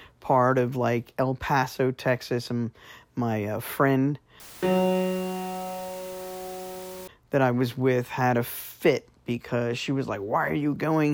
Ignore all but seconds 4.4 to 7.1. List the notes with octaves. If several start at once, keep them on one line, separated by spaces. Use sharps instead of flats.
F#3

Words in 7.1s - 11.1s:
that I was with had a fit because she was like, Why are you going